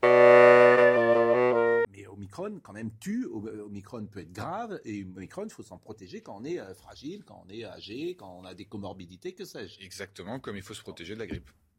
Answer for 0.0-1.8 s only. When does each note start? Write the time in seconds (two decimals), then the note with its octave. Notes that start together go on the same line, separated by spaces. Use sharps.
0.03 B2 D5
0.77 B2
0.96 A#2
1.14 A#2
1.34 B2
1.52 A#2 A#4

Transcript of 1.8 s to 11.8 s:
Mais Omicron, quand même, tue. Omicron peut être grave, et Omicron, il faut s'en protéger quand on est euh, fragile, quand on est âgé, quand on a des comorbidités, que sais-je. Exactement comme il faut se protéger de la grippe.